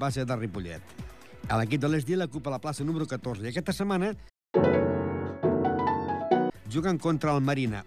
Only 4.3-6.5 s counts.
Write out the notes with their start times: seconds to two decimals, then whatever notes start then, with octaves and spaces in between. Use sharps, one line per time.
4.54 F#1 E2 D#3 F#3 A3 C#5
4.64 B4
4.73 C#5
5.43 F#1 E2 D#3 F#3 A3 E5
5.65 F#5
5.79 B5
5.87 A5
6.08 G#5
6.20 E5
6.31 D#3 F#3 B3 F#5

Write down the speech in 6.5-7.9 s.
juguen contra el Marina.